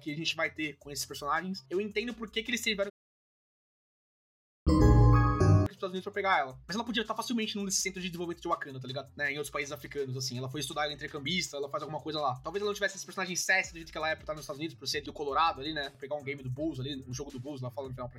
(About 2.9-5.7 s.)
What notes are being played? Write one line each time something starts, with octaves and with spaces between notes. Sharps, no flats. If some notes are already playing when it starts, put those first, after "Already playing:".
D2 F#3 D4 D#4 B4 C6
A1 A#2 D4 G#4 G#5 C6
C#6 D#6 G#6
G2 D#3 D4 F#4 G4 D#5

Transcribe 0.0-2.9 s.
Que a gente vai ter com esses personagens, eu entendo por que, que eles tiveram